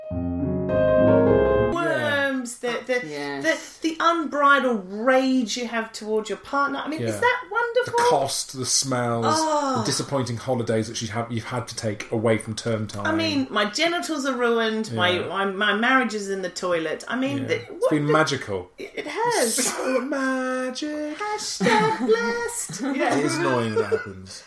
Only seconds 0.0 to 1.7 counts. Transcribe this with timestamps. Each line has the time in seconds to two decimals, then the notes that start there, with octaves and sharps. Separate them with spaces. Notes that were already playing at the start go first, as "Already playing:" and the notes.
Already playing: D#5
0.11 F2
0.39 C#3 F#3
0.69 G#1 C5 D#5
0.88 C5 D#5
0.97 G#2 F3 G#3 C4
1.07 A#4 C#5
1.26 C2 G#4 C5
1.45 G#4 C5
1.55 A#2